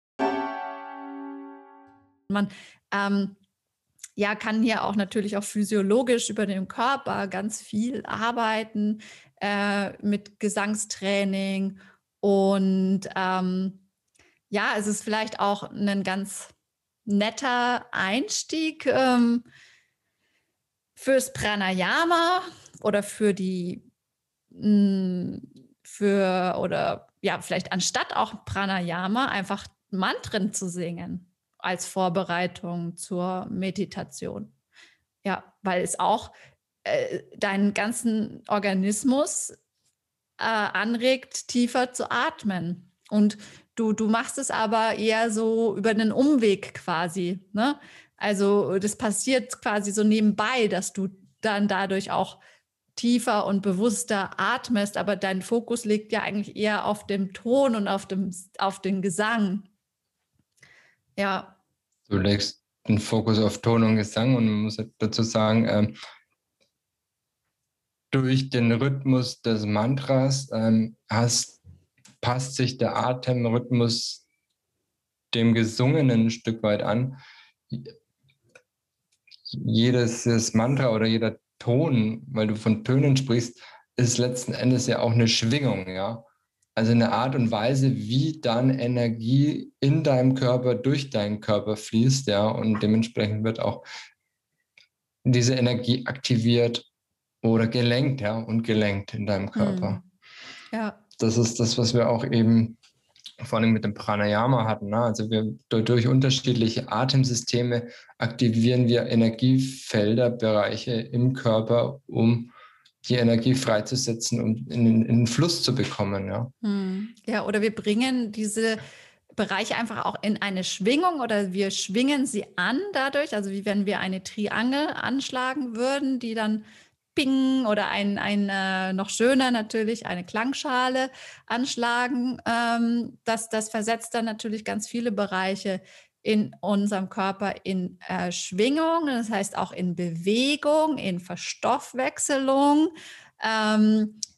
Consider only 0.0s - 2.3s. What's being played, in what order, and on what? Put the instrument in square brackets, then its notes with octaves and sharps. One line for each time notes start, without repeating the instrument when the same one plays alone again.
[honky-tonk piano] C#4 G4 E5 F#5 G5 A5